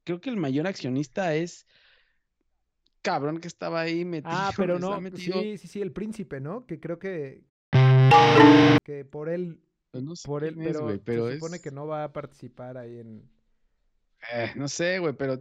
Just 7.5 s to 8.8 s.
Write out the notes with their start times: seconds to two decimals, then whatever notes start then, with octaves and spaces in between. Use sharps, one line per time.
7.74 C3
8.11 B2 D3 A#4 G#5 D6
8.35 D4 D#4 A4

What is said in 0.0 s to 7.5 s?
creo que el mayor accionista es cabrón que estaba ahí metido. Ah, pero no, metido, sí, sí, sí, el príncipe, ¿no? Que creo que,